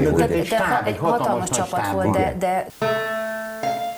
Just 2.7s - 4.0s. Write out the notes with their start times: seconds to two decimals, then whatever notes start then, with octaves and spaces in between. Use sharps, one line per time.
2.82 A3
3.63 F5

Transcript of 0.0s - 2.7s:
hatalmas, de, egy, stáb, egy hatalmas, hatalmas csapat stáb, volt, de, de,